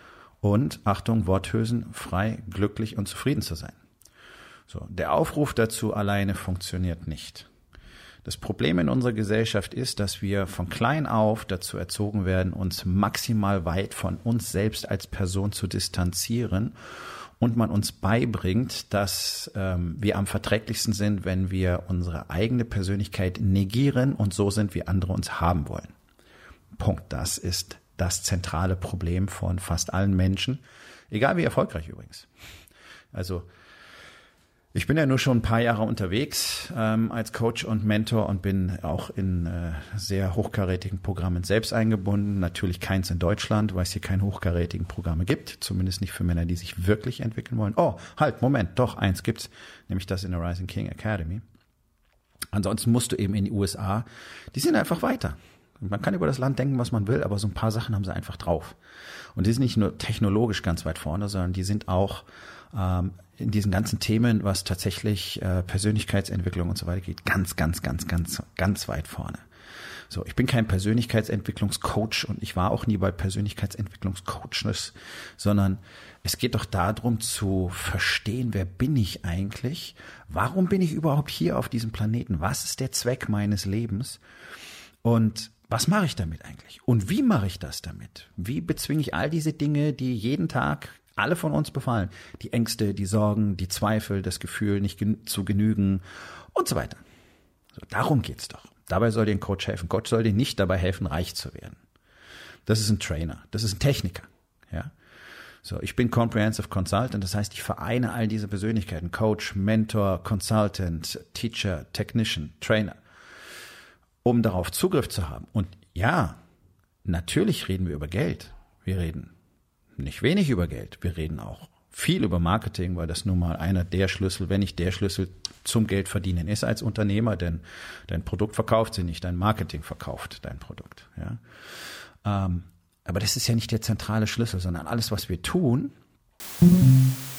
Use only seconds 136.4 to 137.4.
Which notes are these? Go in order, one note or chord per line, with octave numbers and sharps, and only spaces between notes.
F3
F#3
C3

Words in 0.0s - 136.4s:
und, Achtung, Worthülsen, frei, glücklich und zufrieden zu sein. So, der Aufruf dazu alleine funktioniert nicht. Das Problem in unserer Gesellschaft ist, dass wir von klein auf dazu erzogen werden, uns maximal weit von uns selbst als Person zu distanzieren und man uns beibringt, dass ähm, wir am verträglichsten sind, wenn wir unsere eigene Persönlichkeit negieren und so sind, wie andere uns haben wollen. Punkt. Das ist das zentrale Problem von fast allen Menschen, egal wie erfolgreich übrigens. Also ich bin ja nur schon ein paar Jahre unterwegs ähm, als Coach und Mentor und bin auch in äh, sehr hochkarätigen Programmen selbst eingebunden. Natürlich keins in Deutschland, weil es hier keine hochkarätigen Programme gibt. Zumindest nicht für Männer, die sich wirklich entwickeln wollen. Oh, halt, Moment, doch, eins gibt's, nämlich das in der Rising King Academy. Ansonsten musst du eben in die USA, die sind einfach weiter. Man kann über das Land denken, was man will, aber so ein paar Sachen haben sie einfach drauf. Und die sind nicht nur technologisch ganz weit vorne, sondern die sind auch ähm, in diesen ganzen Themen, was tatsächlich äh, Persönlichkeitsentwicklung und so weiter geht, ganz, ganz, ganz, ganz, ganz weit vorne. So, ich bin kein Persönlichkeitsentwicklungscoach und ich war auch nie bei Persönlichkeitsentwicklungscoaches, sondern es geht doch darum zu verstehen, wer bin ich eigentlich? Warum bin ich überhaupt hier auf diesem Planeten? Was ist der Zweck meines Lebens? Und was mache ich damit eigentlich? Und wie mache ich das damit? Wie bezwinge ich all diese Dinge, die jeden Tag alle von uns befallen? Die Ängste, die Sorgen, die Zweifel, das Gefühl, nicht gen zu genügen und so weiter. So, darum geht's doch. Dabei soll dir ein Coach helfen. Coach soll dir nicht dabei helfen, reich zu werden. Das ist ein Trainer. Das ist ein Techniker. Ja. So, ich bin Comprehensive Consultant, das heißt, ich vereine all diese Persönlichkeiten. Coach, Mentor, Consultant, Teacher, Technician, Trainer um darauf Zugriff zu haben. Und ja, natürlich reden wir über Geld. Wir reden nicht wenig über Geld. Wir reden auch viel über Marketing, weil das nun mal einer der Schlüssel, wenn nicht der Schlüssel zum Geld verdienen ist als Unternehmer, denn dein Produkt verkauft sie nicht, dein Marketing verkauft dein Produkt. Ja. Ähm, aber das ist ja nicht der zentrale Schlüssel, sondern alles, was wir tun,